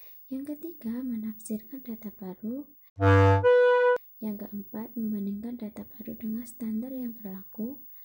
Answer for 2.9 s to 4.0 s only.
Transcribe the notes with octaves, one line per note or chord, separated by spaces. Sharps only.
G2
B4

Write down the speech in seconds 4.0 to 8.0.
Yang keempat, membandingkan data baru dengan standar yang berlaku.